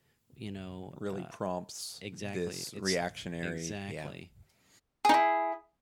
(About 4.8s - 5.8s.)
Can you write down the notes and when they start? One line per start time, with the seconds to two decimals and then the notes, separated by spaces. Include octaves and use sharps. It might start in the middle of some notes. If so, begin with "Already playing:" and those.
5.05 G#4
5.09 D#4
5.14 E4